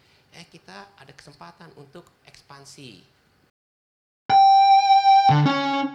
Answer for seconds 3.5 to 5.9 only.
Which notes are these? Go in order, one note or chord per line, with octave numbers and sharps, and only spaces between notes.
G5
D3
C#4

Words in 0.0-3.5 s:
Eh kita ada kesempatan untuk ekspansi.